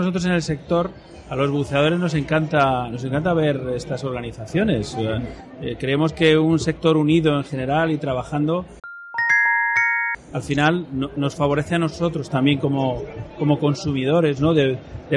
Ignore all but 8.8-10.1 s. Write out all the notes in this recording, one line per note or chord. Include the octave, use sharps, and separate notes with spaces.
F6
A#5 A#6
G#6 C7
A#5
F6 A#6 C#7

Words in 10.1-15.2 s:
al final no- nos favorece a nosotros también como, como consumidores ¿no? de, de